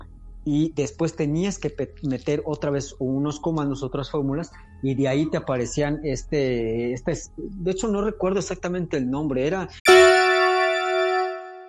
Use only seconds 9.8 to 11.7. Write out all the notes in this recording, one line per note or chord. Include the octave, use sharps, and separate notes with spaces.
F#4 E5 F6 A6 D7